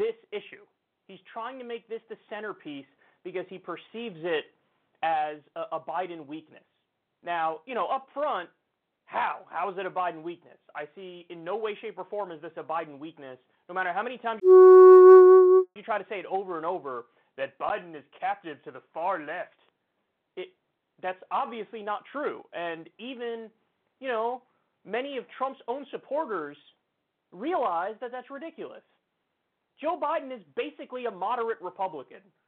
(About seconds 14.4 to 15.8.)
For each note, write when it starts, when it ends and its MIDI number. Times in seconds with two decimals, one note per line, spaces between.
14.43 15.58 66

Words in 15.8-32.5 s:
you try to say it over and over that Biden is captive to the far left, it that's obviously not true. And even, you know, many of Trump's own supporters realize that that's ridiculous. Joe Biden is basically a moderate Republican.